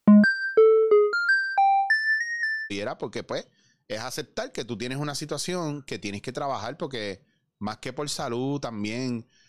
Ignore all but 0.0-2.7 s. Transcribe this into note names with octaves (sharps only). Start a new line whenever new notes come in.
G#3
G6
A4
G#4
F6
G6
G5
A6
A#6
A6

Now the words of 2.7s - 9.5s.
Y era porque, pues, es aceptar que tú tienes una situación que tienes que trabajar, porque más que por salud también